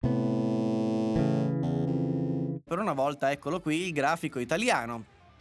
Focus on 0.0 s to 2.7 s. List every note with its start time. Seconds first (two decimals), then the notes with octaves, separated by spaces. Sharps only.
0.04 A2 C3 B3
1.16 C#3 E3
1.63 E2
1.87 F2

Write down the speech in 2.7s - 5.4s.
per una volta, eccolo qui, il grafico italiano.